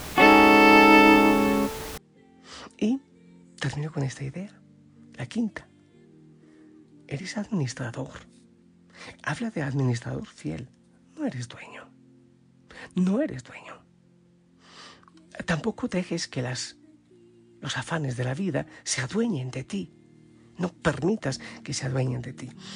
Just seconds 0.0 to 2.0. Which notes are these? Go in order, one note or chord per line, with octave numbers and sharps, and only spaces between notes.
G#3 C#4 D#4 F#4 A4